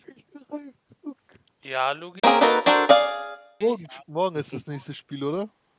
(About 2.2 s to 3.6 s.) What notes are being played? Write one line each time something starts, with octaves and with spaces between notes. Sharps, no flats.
A#3 C4 C#4 G#4 A#4
A#3 D#4 F#4 A4 B4
D4 F#4 A4 A#4 C5
G#4 D5 F5